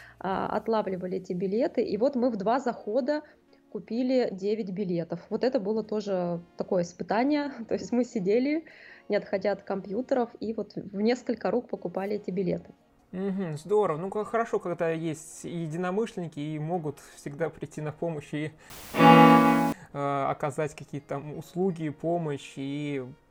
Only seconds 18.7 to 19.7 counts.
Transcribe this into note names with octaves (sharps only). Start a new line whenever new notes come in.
E3 A#3 C#4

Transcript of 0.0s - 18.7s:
а, отлавливали эти билеты. И вот мы в два захода купили 9 билетов. Вот это было тоже такое испытание. То есть мы сидели, не отходя от компьютеров, и вот в несколько рук покупали эти билеты. Угу, здорово. Ну, как хорошо, когда есть единомышленники и могут всегда прийти на помощь и